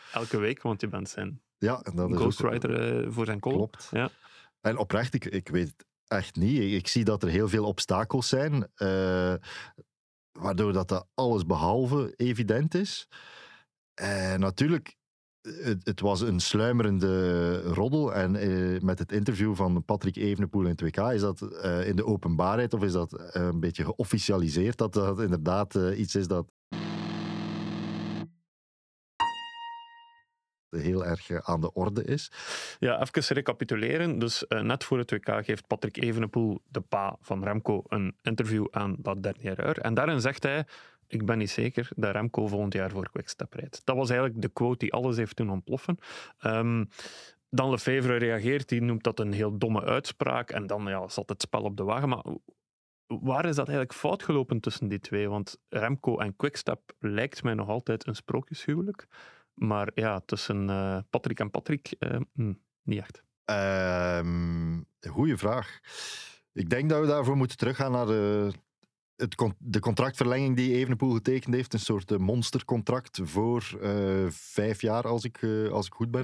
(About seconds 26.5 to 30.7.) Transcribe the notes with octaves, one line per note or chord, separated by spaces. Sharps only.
G#2 E3
A#5